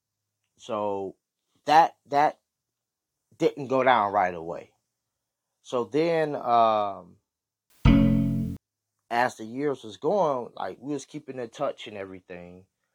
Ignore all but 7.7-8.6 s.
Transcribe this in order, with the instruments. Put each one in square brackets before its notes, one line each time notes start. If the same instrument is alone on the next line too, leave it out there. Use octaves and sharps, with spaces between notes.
[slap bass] F1 A3 C#4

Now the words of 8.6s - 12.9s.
as the years was going, like we was keeping in touch and everything.